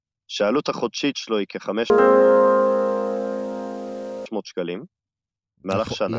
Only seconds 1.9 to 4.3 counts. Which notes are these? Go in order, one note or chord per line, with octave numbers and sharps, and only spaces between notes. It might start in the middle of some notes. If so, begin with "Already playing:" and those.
Already playing: A#2 G#3 F4 G#4 A#4
C4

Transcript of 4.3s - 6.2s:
שקלים, במהלך לח- שנה.